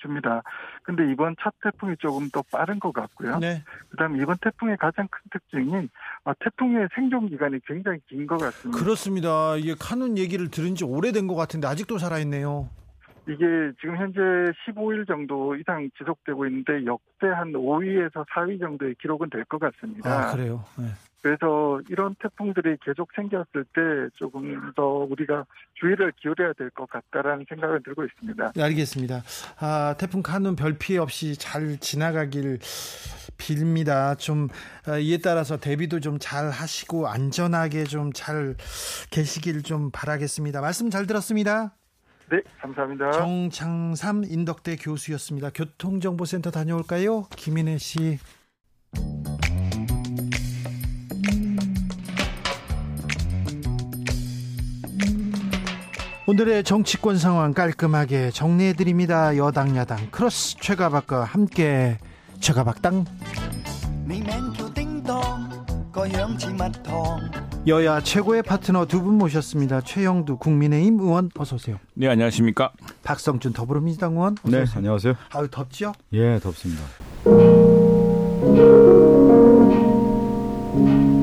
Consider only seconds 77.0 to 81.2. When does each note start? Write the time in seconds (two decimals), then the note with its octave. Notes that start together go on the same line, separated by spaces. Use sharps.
77.26 A#2 F3 G#3 A#4
78.42 C#3 G#3 B4
78.57 A#4
78.71 G#4
78.86 F#4
79.00 D#4
79.14 C#4
79.29 A#3
79.43 B3
79.58 B2 G#3 A#3
80.74 C#3 G#3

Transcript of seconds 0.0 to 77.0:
줍니다. 근데 이번 첫 태풍이 조금 더 빠른 것 같고요. 네. 그다음에 이번 태풍의 가장 큰 특징이 어, 태풍의 생존 기간이 굉장히 긴것 같습니다. 그렇습니다. 이게 카눈 얘기를 들은 지 오래된 것 같은데 아직도 살아있네요. 이게 지금 현재 15일 정도 이상 지속되고 있는데 역대 한 5위에서 4위 정도의 기록은 될것 같습니다. 아, 그래요? 네. 그래서 이런 태풍들이 계속 생겼을 때 조금 더 우리가 주의를 기울여야 될것 같다라는 생각을 들고 있습니다. 네, 알겠습니다. 아, 태풍 카눈 별 피해 없이 잘 지나가길 빕니다. 좀 아, 이에 따라서 대비도 좀잘 하시고 안전하게 좀잘 계시길 좀 바라겠습니다. 말씀 잘 들었습니다. 네, 감사합니다. 정창삼 인덕대 교수였습니다. 교통정보센터 다녀올까요? 김인혜 씨. 오늘의 정치권 상황 깔끔하게 정리해드립니다. 여당, 야당, 크로스 최가박과 함께 최가박당 여야 최고의 파트너 두분 모셨습니다. 최영두 국민의힘 의원 어서 오세요. 네 안녕하십니까. 박성준 더불어민주당 의원 어서 네 오세요. 안녕하세요. 아유 덥지요? 예 덥습니다.